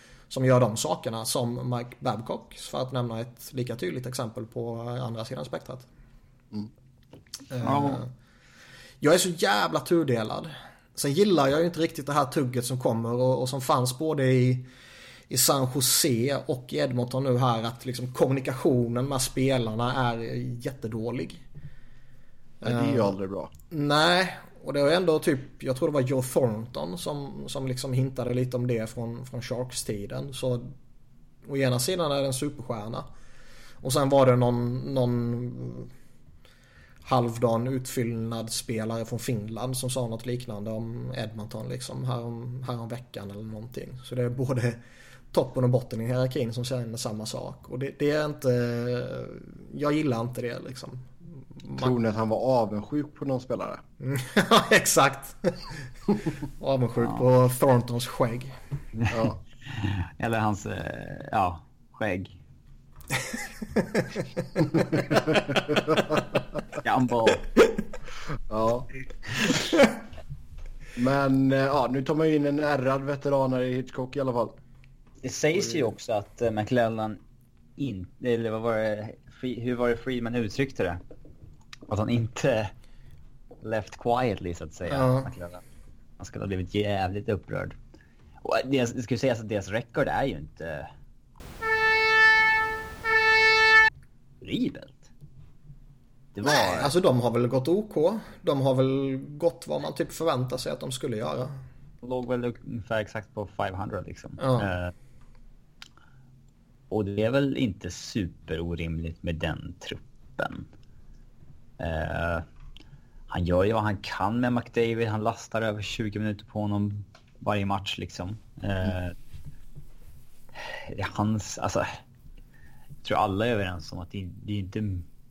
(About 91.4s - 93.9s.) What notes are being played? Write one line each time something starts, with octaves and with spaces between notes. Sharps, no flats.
A4
A4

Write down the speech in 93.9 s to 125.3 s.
horribelt. Det var... Nej, alltså de har väl gått OK. De har väl gått vad man typ förväntar sig att de skulle göra. Låg väl ungefär exakt på 500 liksom. Ja. Uh, och det är väl inte superorimligt med den truppen. Uh, han gör ju vad han kan med McDavid. Han lastar över 20 minuter på honom varje match liksom. Mm. Det är hans, alltså. Jag tror alla är överens om att det, det är inte